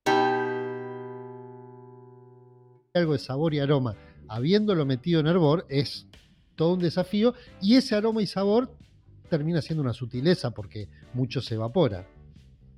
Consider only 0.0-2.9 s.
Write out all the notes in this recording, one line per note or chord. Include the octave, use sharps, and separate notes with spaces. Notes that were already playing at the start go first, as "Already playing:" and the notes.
B2 D#4 G4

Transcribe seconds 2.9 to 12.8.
algo de sabor y aroma habiéndolo metido en hervor es todo un desafío y ese aroma y sabor termina siendo una sutileza porque mucho se evapora.